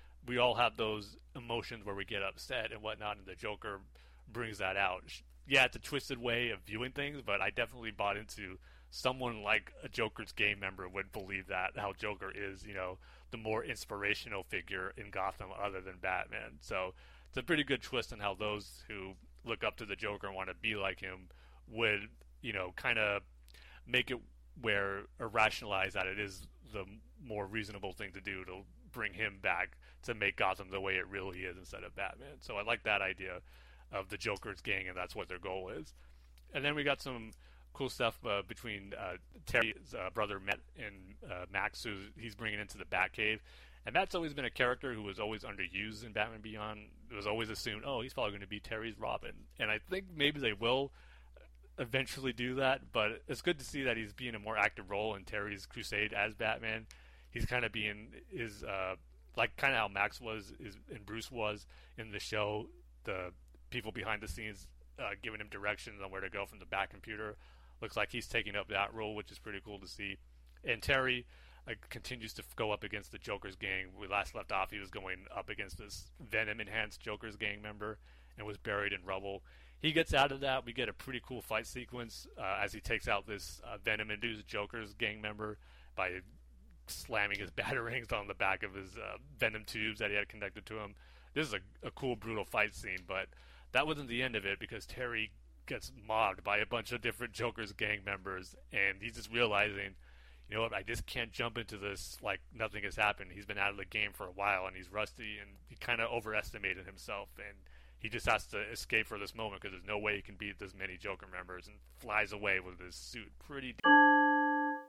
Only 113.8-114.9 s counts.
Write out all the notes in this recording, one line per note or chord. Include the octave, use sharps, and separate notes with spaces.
D4 C5 A5 D6 G#6 F#7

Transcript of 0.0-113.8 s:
we all have those emotions where we get upset and whatnot, and the Joker brings that out. Yeah, it's a twisted way of viewing things, but I definitely bought into someone like a Joker's game member would believe that how Joker is, you know, the more inspirational figure in Gotham other than Batman. So it's a pretty good twist on how those who look up to the Joker and want to be like him would, you know, kind of make it where or rationalize that it is the more reasonable thing to do to bring him back to make Gotham the way it really is instead of Batman. So I like that idea of the Joker's gang, and that's what their goal is. And then we got some cool stuff uh, between uh, Terry's uh, brother Matt and uh, Max, who he's bringing into the Batcave. And Matt's always been a character who was always underused in Batman Beyond. It was always assumed, oh, he's probably going to be Terry's Robin. And I think maybe they will eventually do that, but it's good to see that he's being a more active role in Terry's crusade as Batman. He's kind of being is uh, like kind of how Max was is and Bruce was in the show. The people behind the scenes uh, giving him directions on where to go from the Bat computer. Looks like he's taking up that role, which is pretty cool to see. And Terry uh, continues to go up against the Joker's gang. We last left off, he was going up against this Venom enhanced Joker's gang member and was buried in rubble. He gets out of that. We get a pretty cool fight sequence uh, as he takes out this uh, Venom induced Joker's gang member by slamming his batarangs on the back of his uh, Venom tubes that he had connected to him. This is a, a cool, brutal fight scene, but that wasn't the end of it because Terry gets mobbed by a bunch of different Joker's gang members, and he's just realizing, you know what, I just can't jump into this like nothing has happened. He's been out of the game for a while, and he's rusty, and he kind of overestimated himself, and he just has to escape for this moment because there's no way he can beat this many Joker members, and flies away with his suit pretty